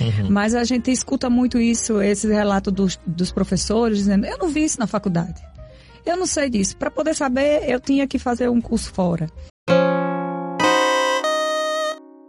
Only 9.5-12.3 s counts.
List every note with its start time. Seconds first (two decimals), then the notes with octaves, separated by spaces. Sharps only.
9.68 F3 C#4
10.60 D#4 F#4 C5 B5
11.24 D#5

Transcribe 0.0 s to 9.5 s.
Mas a gente escuta muito isso, esse relato dos, dos professores dizendo: eu não vi isso na faculdade. Eu não sei disso. Para poder saber, eu tinha que fazer um curso fora,